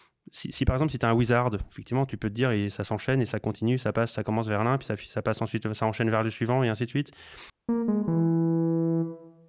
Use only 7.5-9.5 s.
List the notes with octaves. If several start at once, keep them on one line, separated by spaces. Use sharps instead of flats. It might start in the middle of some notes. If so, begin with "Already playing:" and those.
A#3
G#3
E3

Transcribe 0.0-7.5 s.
si, par exemple, si tu as un wizard, effectivement, tu peux te dire, et ça s'enchaîne et ça continue, ça passe, ça commence vers l'un, puis ça, ça passe ensuite, ça enchaîne vers le suivant et ainsi de suite.